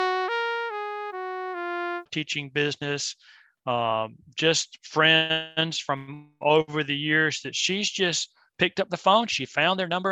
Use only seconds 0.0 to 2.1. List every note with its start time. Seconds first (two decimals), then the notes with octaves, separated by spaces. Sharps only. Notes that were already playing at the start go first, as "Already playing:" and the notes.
Already playing: F#4
0.28 A#4
0.71 G#4
1.12 F#4
1.54 F4